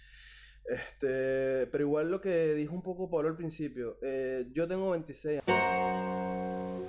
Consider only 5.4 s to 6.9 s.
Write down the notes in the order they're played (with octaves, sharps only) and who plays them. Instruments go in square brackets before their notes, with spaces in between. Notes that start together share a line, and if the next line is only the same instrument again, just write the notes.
[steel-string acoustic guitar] F#2 F#4 C5 F#5 A#5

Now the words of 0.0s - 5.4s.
Este, pero igual lo que dijo un poco Pablo al principio, eh, yo tengo 26